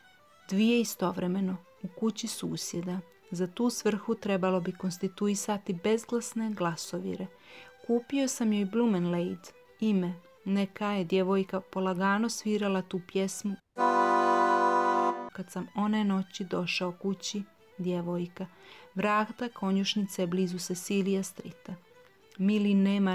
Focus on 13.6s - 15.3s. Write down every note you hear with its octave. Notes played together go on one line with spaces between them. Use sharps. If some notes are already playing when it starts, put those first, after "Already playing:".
G3 B3 F4 B4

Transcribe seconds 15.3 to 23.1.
kad sam one noći došao kući, djevojka. Vrata konjušnice blizu Cecilia Strita. Mili nema